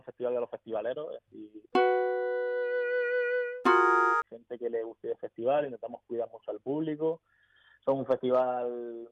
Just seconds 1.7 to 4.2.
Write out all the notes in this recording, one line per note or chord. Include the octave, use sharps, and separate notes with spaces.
F#4 B4
F4 F#4 G#4 A#4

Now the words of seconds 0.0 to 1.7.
festival de los festivaleros, y